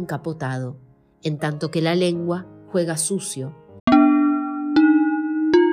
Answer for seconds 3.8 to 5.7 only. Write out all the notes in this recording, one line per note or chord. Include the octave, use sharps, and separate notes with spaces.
B3
D4
D#4
F4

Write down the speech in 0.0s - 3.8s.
encapotado, en tanto que la lengua juega sucio